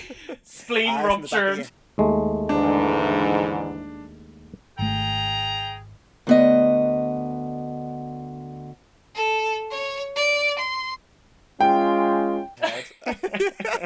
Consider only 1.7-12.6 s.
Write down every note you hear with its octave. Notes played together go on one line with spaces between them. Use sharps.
D#2 G#3 A3
G#2 D3 E3 D4
G#1 A3 G#4 G5 A#5
D2 B3 D#5
A4
C#5
D5
C6
G#3 C#4 F4 G5